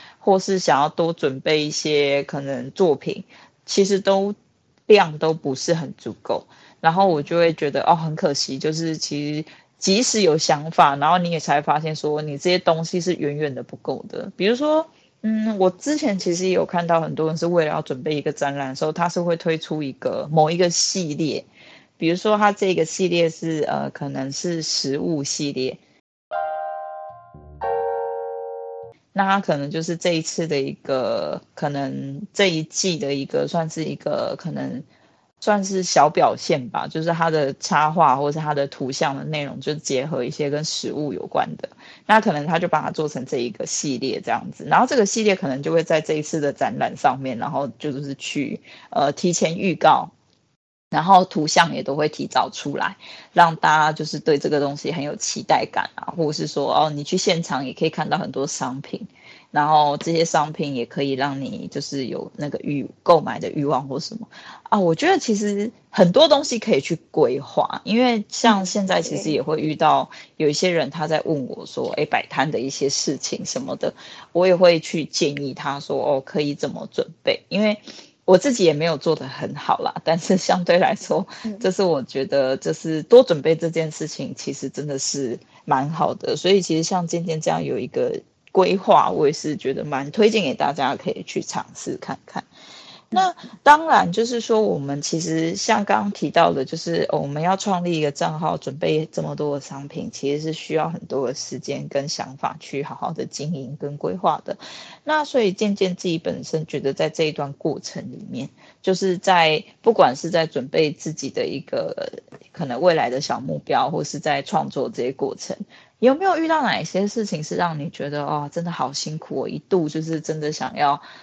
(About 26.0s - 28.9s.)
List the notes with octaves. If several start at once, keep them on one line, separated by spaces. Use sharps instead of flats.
D#5 F5 G5 C6
D2
A#4 C#5 F5 G5 A5 A#5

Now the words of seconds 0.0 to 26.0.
或是想要多准备一些可能作品，其实都量都不是很足够，然后我就会觉得哦，很可惜，就是其实即使有想法，然后你也才发现说你这些东西是远远的不够的。比如说，嗯，我之前其实也有看到很多人是为了要准备一个展览的时候，他是会推出一个某一个系列，比如说他这个系列是呃，可能是食物系列。